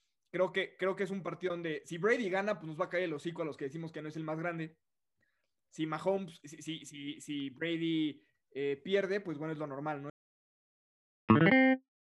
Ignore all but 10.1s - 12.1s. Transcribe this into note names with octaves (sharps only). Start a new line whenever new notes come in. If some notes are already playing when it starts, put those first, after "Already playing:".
A2
D3
E3
G3
C4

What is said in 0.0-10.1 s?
creo que, creo que es un partido donde si Brady gana, pues nos va a caer el hocico a los que decimos que no es el más grande. Si Mahomes, si, si, si, Brady eh, pierde, pues bueno, es lo normal, ¿no?